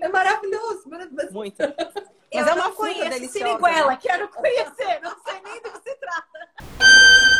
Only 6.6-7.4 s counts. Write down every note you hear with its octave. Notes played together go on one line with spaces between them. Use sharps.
G6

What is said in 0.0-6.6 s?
É maravilhoso. Muito. Mas eu é uma fruta deliciosa. Siriguela, né? quero conhecer, não sei nem do que se trata.